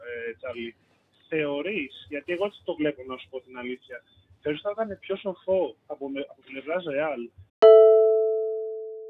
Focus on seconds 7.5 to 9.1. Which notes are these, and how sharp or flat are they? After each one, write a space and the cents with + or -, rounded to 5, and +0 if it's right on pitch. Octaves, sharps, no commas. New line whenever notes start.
A4 +0 E5 +0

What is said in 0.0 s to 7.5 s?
ε, Τσάρλι. Θεωρείς, γιατί εγώ έτσι το βλέπω να σου πω την αλήθεια, θεωρείς ότι θα ήταν πιο σοφό από, με, από πλευράς Ρεάλ,